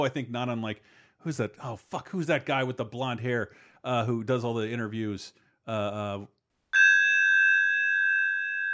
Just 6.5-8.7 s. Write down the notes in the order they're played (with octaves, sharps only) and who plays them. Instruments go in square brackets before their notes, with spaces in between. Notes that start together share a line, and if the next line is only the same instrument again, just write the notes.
[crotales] G6 G#6 E7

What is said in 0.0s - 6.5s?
I think not unlike who's that? Oh fuck, who's that guy with the blonde hair uh, who does all the interviews? Uh, uh,